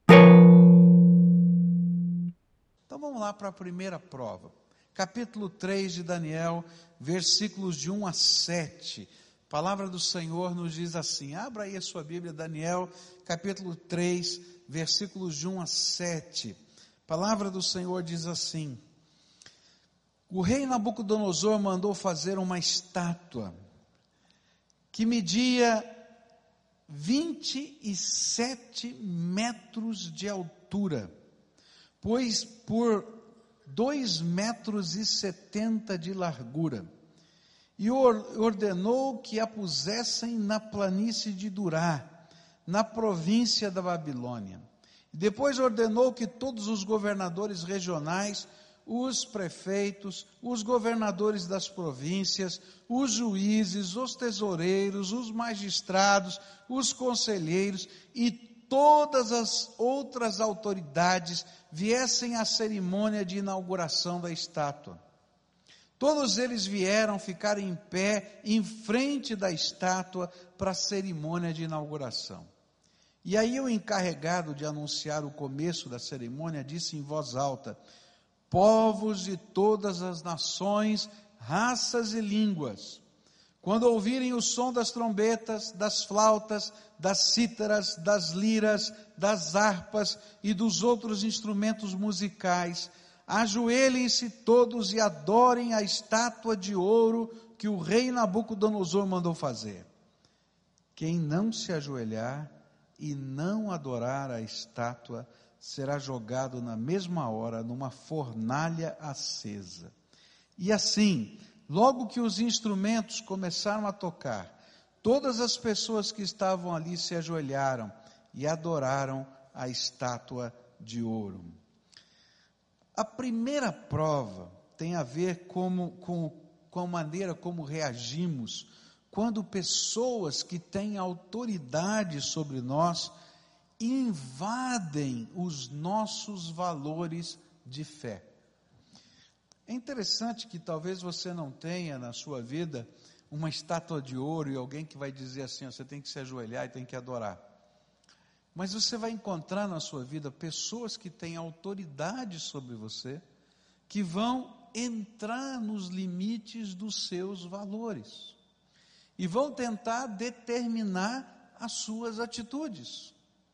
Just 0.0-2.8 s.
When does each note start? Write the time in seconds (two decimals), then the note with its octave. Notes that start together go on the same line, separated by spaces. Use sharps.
0.09 F3 A#4 B4 C#5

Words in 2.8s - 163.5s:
Então vamos lá para a primeira prova. Capítulo 3 de Daniel, versículos de 1 a 7. Palavra do Senhor nos diz assim: abra aí a sua Bíblia, Daniel, capítulo 3, versículos de 1 a 7. A palavra do Senhor diz assim: O rei Nabucodonosor mandou fazer uma estátua que media 27 metros de altura, pois por 2 metros e 70 de largura. E ordenou que a pusessem na planície de Durá, na província da Babilônia. Depois ordenou que todos os governadores regionais os prefeitos, os governadores das províncias, os juízes, os tesoureiros, os magistrados, os conselheiros e todas as outras autoridades viessem à cerimônia de inauguração da estátua. Todos eles vieram ficar em pé em frente da estátua para a cerimônia de inauguração. E aí o encarregado de anunciar o começo da cerimônia disse em voz alta: povos de todas as nações, raças e línguas. Quando ouvirem o som das trombetas, das flautas, das cítaras, das liras, das harpas e dos outros instrumentos musicais, ajoelhem-se todos e adorem a estátua de ouro que o rei Nabucodonosor mandou fazer. Quem não se ajoelhar e não adorar a estátua, será jogado na mesma hora numa fornalha acesa. E assim, logo que os instrumentos começaram a tocar, todas as pessoas que estavam ali se ajoelharam e adoraram a estátua de ouro. A primeira prova tem a ver como, com, com a maneira como reagimos quando pessoas que têm autoridade sobre nós invadem os nossos valores de fé. É interessante que talvez você não tenha na sua vida uma estátua de ouro e alguém que vai dizer assim: você tem que se ajoelhar e tem que adorar. Mas você vai encontrar na sua vida pessoas que têm autoridade sobre você, que vão entrar nos limites dos seus valores e vão tentar determinar as suas atitudes